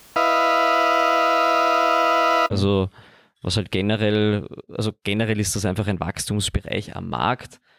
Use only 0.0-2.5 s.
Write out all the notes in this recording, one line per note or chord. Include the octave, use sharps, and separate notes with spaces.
E4 B4 D#5 F5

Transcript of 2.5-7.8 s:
Also was halt generell, also generell ist das einfach ein Wachstumsbereich am Markt,